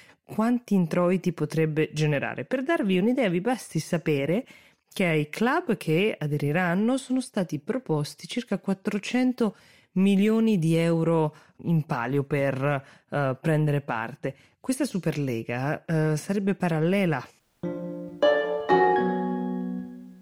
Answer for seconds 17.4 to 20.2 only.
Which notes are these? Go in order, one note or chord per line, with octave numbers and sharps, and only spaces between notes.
F3 D4
A4 D5 F5 G#6
F3 C#4 F#4 A#4 A#6
F#3 B3 G#6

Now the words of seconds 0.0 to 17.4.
quanti introiti potrebbe generare. Per darvi un'idea vi basti sapere che ai club che aderiranno sono stati proposti circa 400 milioni di euro in palio per uh, prendere parte. Questa Superlega uh, sarebbe parallela